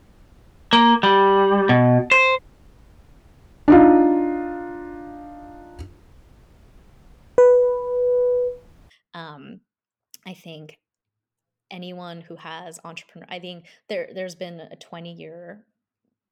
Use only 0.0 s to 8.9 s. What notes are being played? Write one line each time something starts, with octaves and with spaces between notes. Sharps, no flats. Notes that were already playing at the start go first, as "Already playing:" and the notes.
A#3
G3
B2
C5
D4 D#4 F4
B4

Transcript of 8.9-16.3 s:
Um, i think anyone who has entrepreneur i think there there's been a 20 year